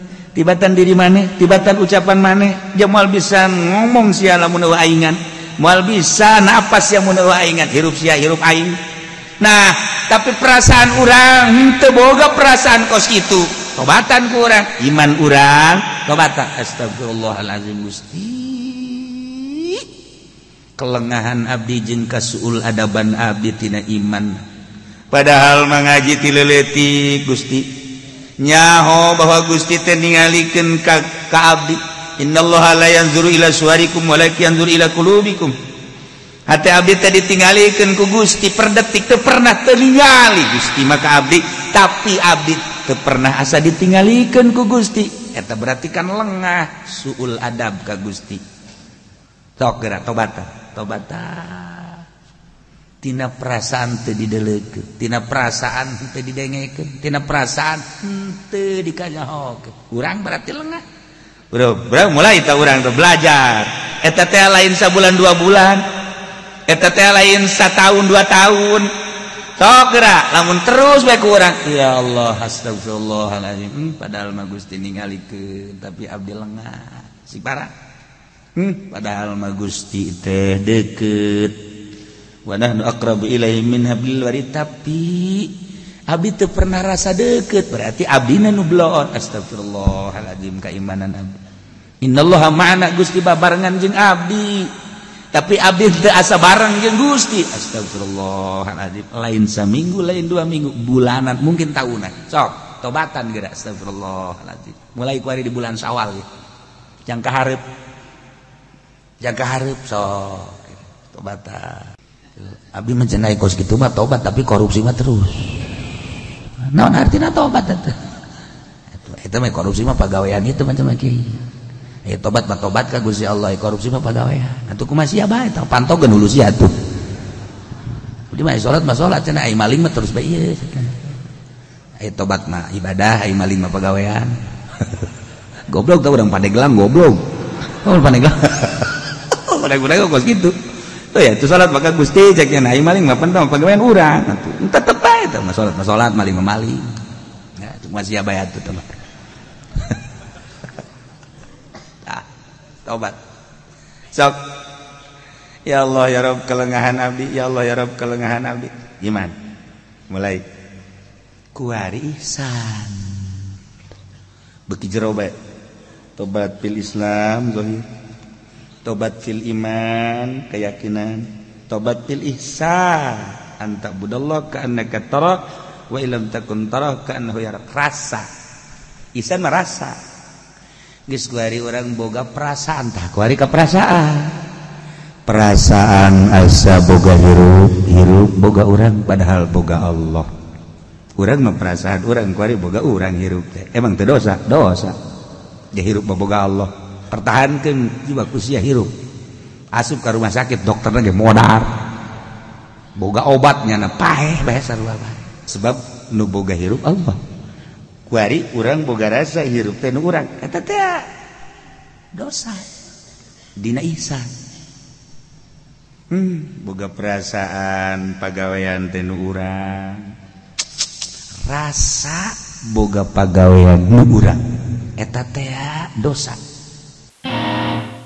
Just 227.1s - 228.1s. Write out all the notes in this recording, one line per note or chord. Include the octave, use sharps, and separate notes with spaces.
A#2 C4 D#4